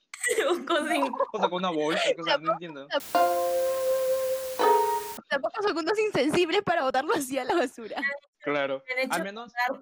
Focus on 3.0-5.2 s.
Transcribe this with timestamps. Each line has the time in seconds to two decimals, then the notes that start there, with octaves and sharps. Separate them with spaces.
3.15 F4 C5
4.59 G#4 A4 B4 A#5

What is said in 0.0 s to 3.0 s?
O sea, con una bolsa, o sea, no entiendo.